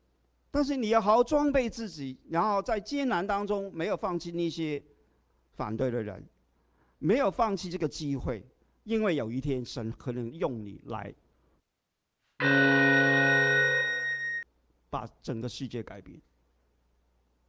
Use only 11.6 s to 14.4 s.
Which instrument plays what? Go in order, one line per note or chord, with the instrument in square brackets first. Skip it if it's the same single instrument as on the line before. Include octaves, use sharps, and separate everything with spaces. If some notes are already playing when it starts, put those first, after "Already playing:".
[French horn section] C#3 [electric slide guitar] B4 C5 [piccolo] A#6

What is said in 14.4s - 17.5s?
把整个世界改变。